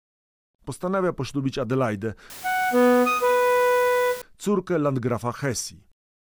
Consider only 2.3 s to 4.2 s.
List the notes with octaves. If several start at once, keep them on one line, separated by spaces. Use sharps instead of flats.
F#5
B3
D#6
B4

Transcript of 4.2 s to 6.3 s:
córkę landgrafa Hesji.